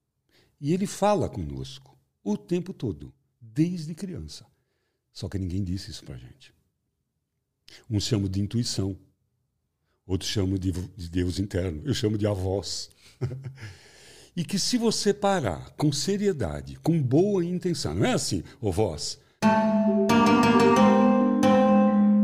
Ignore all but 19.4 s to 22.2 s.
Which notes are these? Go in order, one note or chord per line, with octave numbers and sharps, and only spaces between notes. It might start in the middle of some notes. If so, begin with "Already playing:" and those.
G#3 A3
G#3
G4
A#3 D4
A#3 B3
A#3
G4
A#3
G#3 C4
B3
D4
G#3 C4
G#3
G#3